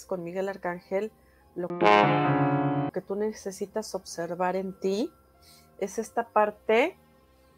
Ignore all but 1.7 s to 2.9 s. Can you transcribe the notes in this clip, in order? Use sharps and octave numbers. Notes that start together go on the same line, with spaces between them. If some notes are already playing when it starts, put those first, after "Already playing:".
Already playing: F3
G#2 F3
D3
C#3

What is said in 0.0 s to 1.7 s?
con Miguel Arcángel lo